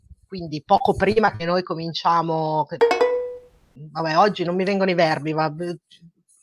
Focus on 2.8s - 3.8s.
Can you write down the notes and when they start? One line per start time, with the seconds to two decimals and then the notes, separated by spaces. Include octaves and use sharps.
2.81 A#4
2.91 F#4
3.01 B4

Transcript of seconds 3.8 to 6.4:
vabbè, oggi non mi vengono i verbi, ma eh,